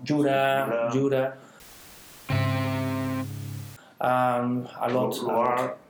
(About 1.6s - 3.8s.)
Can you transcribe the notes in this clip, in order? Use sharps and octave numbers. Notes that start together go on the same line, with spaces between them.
G#2 C#3 C4 E5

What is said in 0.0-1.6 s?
Jura. Jura, Jura.